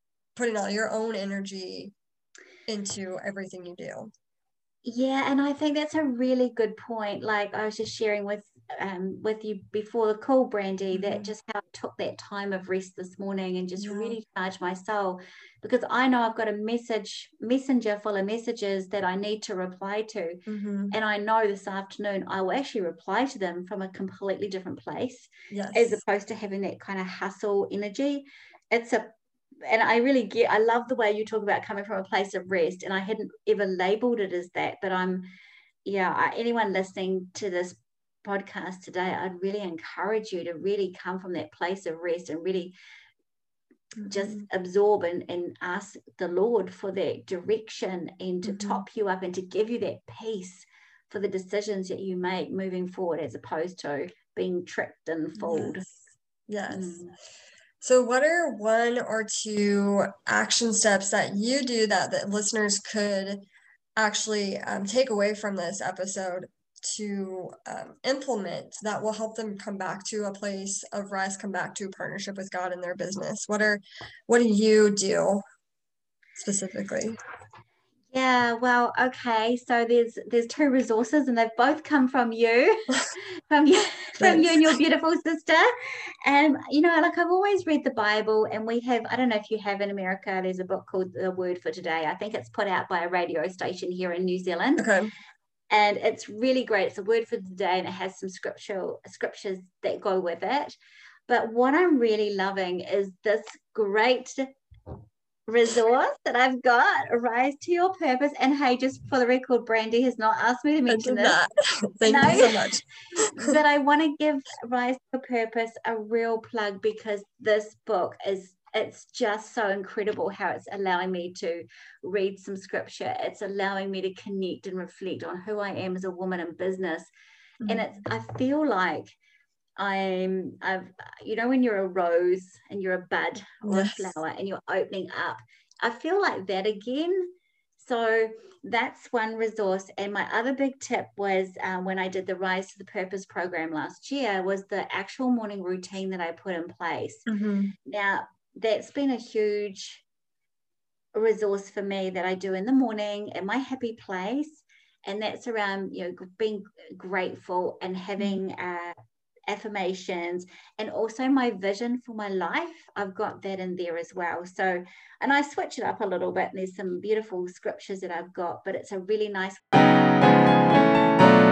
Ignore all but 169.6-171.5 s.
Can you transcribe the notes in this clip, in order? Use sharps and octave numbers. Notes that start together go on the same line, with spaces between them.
C#3 F#3 B3 D#4 G5
C#3 F3 G#3 B3 D#4 G#5
G#5
E3 A3 C#4 G#5
A5
B2 F#3 A3 D4 F4 A#5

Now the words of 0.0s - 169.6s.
putting all your own energy into everything you do. Yeah and i think that's a really good point like i was just sharing with um, with you before the call brandy mm-hmm. that just how I took that time of rest this morning and just yeah. really charge my soul because i know i've got a message messenger full of messages that i need to reply to mm-hmm. and i know this afternoon i will actually reply to them from a completely different place yes. as opposed to having that kind of hustle energy it's a and I really get, I love the way you talk about coming from a place of rest. And I hadn't ever labeled it as that, but I'm, yeah, anyone listening to this podcast today, I'd really encourage you to really come from that place of rest and really mm-hmm. just absorb and, and ask the Lord for that direction and to mm-hmm. top you up and to give you that peace for the decisions that you make moving forward as opposed to being tricked and fooled. Yes. yes. Mm. So, what are one or two action steps that you do that the listeners could actually um, take away from this episode to um, implement that will help them come back to a place of rest, come back to a partnership with God in their business? What are what do you do specifically? Yeah, well, okay. So there's there's two resources, and they've both come from you, from you, from you and your beautiful sister. And you know, like I've always read the Bible, and we have. I don't know if you have in America. There's a book called The Word for Today. I think it's put out by a radio station here in New Zealand. Okay. And it's really great. It's a word for the day, and it has some scriptural scriptures that go with it. But what I'm really loving is this great resource that I've got, Rise to Your Purpose. And hey, just for the record, Brandy has not asked me to mention this. Thank no, you so much. but I want to give Rise to Your Purpose a real plug because this book is it's just so incredible how it's allowing me to read some scripture. It's allowing me to connect and reflect on who I am as a woman in business. Mm-hmm. And it's I feel like I'm I've you know when you're a rose and you're a bud or yes. a flower and you're opening up. I feel like that again. So that's one resource. And my other big tip was um, when I did the Rise to the Purpose program last year was the actual morning routine that I put in place. Mm-hmm. Now that's been a huge resource for me that I do in the morning in my happy place. And that's around you know being grateful and having uh, affirmations and also my vision for my life. I've got that in there as well. So and i switch it up a little bit And there's some beautiful scriptures that i've got but it's a really nice